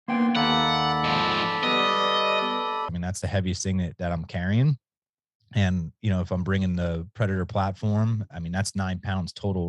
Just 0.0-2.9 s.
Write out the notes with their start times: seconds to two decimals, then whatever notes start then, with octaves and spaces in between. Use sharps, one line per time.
0.08 A#3 B3 G5 C6
0.36 D#2 A4 D5 F5 F#5 A#5 B5
1.04 G#2 F3
1.63 G3 B3 D#5